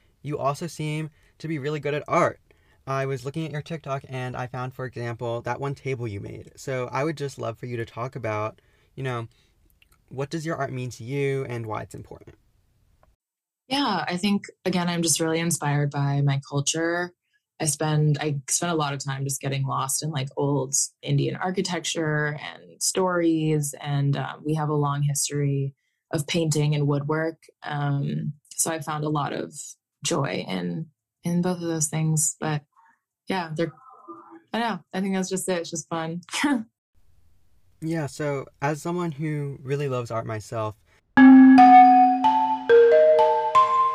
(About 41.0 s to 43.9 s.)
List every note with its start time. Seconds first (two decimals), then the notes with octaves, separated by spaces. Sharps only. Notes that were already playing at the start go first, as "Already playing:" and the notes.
41.17 C4
41.58 F#5
42.24 A5
42.69 A#4
42.92 D#5
43.19 A5
43.55 C6